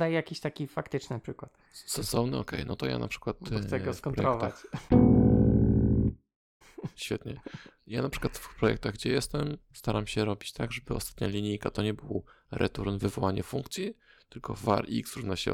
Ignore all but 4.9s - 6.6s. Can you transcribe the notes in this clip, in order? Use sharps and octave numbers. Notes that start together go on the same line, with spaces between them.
E1 A1 B3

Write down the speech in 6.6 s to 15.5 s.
Świetnie. Ja na przykład w projektach, gdzie jestem, staram się robić tak, żeby ostatnia linijka to nie był return wywołanie funkcji, tylko var x równa się